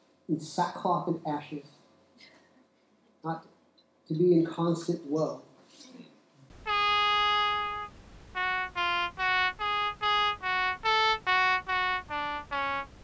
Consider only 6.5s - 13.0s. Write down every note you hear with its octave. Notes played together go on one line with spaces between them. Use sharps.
G#4
F#4
F4
F#4
G#4
G#4
F#4
A4
F#4
F#4
D4
C#4